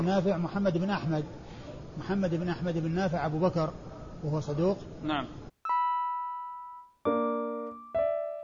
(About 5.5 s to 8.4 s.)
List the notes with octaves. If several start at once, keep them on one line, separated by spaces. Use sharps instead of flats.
B5 E6
A#3 D4 D6
D5 E5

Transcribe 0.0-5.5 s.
بن نافع محمد بن أحمد. محمد بن أحمد بن نافع أبو بكر وهو صدوق. نعم.